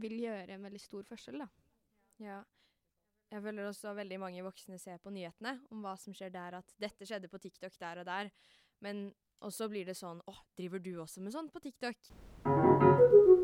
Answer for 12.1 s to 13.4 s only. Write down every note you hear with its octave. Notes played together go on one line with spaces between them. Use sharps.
C#3
D#3
C#3 F#3
C#3 F#3
B4
G#4
F#4